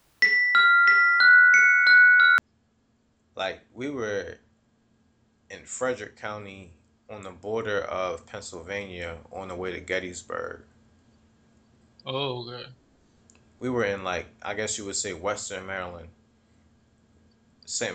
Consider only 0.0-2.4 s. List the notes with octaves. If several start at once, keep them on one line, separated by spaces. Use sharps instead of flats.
B6
F6
B6
F#6
C#7
F#6
F6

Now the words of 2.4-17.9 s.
Like we were in Frederick County on the border of Pennsylvania on the way to Gettysburg. Oh, okay. We were in like I guess you would say Western Maryland. St.